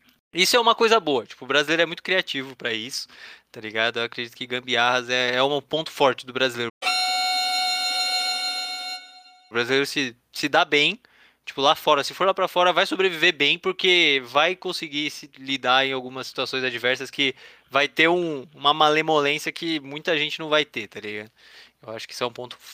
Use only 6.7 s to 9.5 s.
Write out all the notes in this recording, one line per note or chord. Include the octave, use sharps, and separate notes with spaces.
F#5 F6